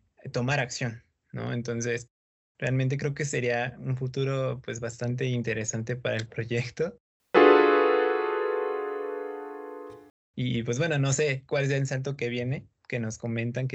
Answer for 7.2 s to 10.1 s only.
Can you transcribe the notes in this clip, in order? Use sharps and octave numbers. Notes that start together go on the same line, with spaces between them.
D4 F4 F#4 G#4 A4 B4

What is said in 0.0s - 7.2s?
tomar acción, ¿no? Entonces, realmente creo que sería un futuro pues bastante interesante para el proyecto